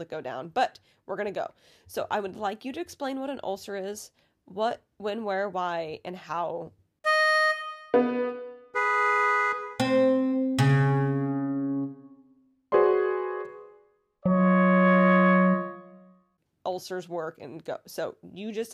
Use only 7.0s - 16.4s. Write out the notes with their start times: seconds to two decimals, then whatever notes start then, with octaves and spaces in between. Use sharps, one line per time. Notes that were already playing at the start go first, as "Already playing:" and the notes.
7.06 D#5
7.94 B3
8.75 G#4 B4
9.80 C4
10.59 C#3
12.72 F#4 G#4 B4 C5 D5 C6
14.25 F#3 F4 C#5 D#5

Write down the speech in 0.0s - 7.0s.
to go down, but we're going to go. So I would like you to explain what an ulcer is, what, when, where, why, and how